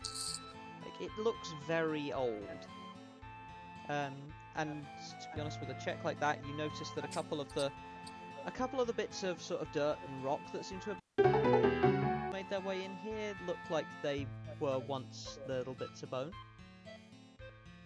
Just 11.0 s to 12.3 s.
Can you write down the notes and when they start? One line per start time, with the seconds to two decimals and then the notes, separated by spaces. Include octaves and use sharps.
11.18 G4
11.24 C#2 F#4
11.33 A4
11.43 B2 F#3 B4
11.53 A4
11.63 E2 G4
11.83 C#3 G3 F#4
12.02 D2